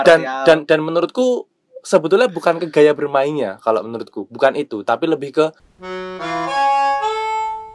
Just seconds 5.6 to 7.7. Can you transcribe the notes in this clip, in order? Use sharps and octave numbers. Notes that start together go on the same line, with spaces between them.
F#3
E3 F4
C#5 G#5
A4